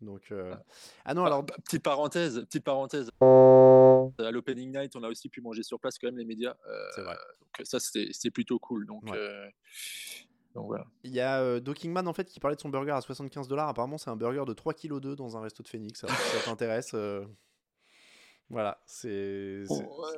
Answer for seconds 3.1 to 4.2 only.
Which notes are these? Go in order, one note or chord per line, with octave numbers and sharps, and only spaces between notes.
C3